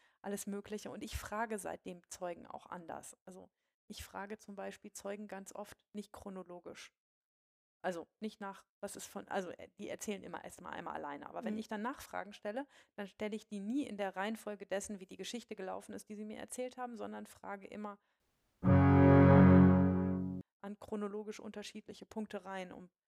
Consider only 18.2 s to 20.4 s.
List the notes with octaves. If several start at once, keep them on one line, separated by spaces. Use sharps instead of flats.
F#2 C#3 F#3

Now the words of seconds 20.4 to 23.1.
an chronologisch unterschiedliche Punkte rein, um